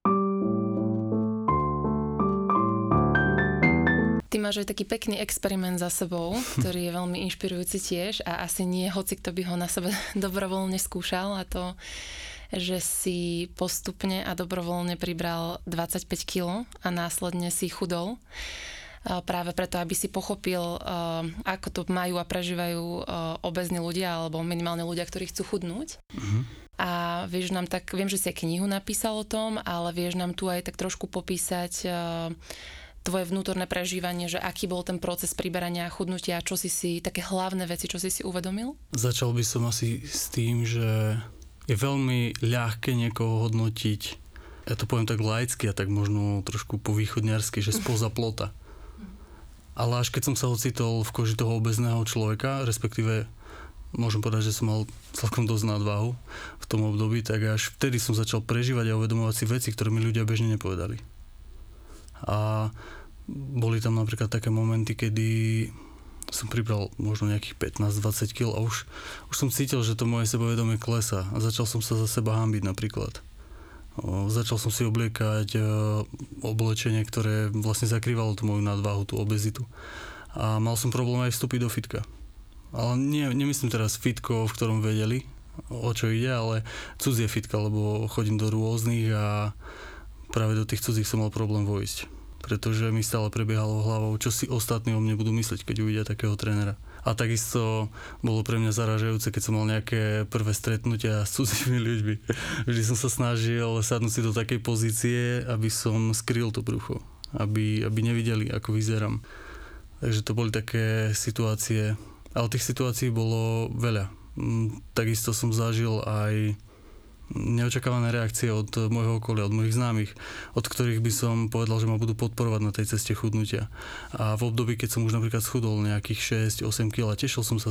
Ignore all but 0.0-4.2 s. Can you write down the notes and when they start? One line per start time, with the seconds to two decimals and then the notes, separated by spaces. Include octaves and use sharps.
0.05 G3 D6
0.41 A2
0.77 A2
1.12 A3
1.48 D2 C6
1.84 A3
2.20 G3 D6
2.50 D6
2.55 A2 C6
2.91 D2 D6
3.15 G6
3.26 G3
3.38 A6
3.62 E2 C7
3.87 A6
3.98 A3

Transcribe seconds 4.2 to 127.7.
Ty máš aj taký pekný experiment za sebou, ktorý je veľmi inšpirujúci tiež a asi nie hoci kto by ho na sebe dobrovoľne skúšal a to že si postupne a dobrovoľne pribral 25 kg a následne si chudol práve preto, aby si pochopil, ako to majú a prežívajú obezní ľudia alebo minimálne ľudia, ktorí chcú chudnúť. Uh-huh. A vieš nám tak, viem, že si knihu napísal o tom, ale vieš nám tu aj tak trošku popísať tvoje vnútorné prežívanie, že aký bol ten proces priberania a chudnutia, čo si si, také hlavné veci, čo si si uvedomil? Začal by som asi s tým, že je veľmi ľahké niekoho hodnotiť, ja to poviem tak laicky a tak možno trošku po východňarsky, že spoza plota ale až keď som sa ocitol v koži toho obezného človeka, respektíve môžem povedať, že som mal celkom dosť nadváhu v tom období, tak až vtedy som začal prežívať a uvedomovať si veci, ktoré mi ľudia bežne nepovedali. A boli tam napríklad také momenty, kedy som pribral možno nejakých 15-20 kg a už, už som cítil, že to moje sebavedomie klesa a začal som sa za seba hambiť napríklad. Začal som si obliekať oblečenie, ktoré vlastne zakrývalo tú moju nadváhu, tú obezitu. A mal som problém aj vstúpiť do fitka. Ale nie, nemyslím teraz fitko, v ktorom vedeli, o čo ide, ale cudzie fitka, lebo chodím do rôznych a práve do tých cudzích som mal problém vojsť pretože mi stále prebiehalo hlavou, čo si ostatní o mne budú myslieť, keď uvidia takého trénera. A takisto bolo pre mňa zaražajúce, keď som mal nejaké prvé stretnutia s cudzími ľuďmi. Vždy som sa snažil sadnúť si do takej pozície, aby som skryl to brucho, aby, aby nevideli, ako vyzerám. Takže to boli také situácie, ale tých situácií bolo veľa. Mm, takisto som zažil aj neočakávané reakcie od môjho okolia, od mojich známych, od ktorých by som povedal, že ma budú podporovať na tej ceste chudnutia. A v období, keď som už napríklad schudol nejakých 6-8 kg a tešil som sa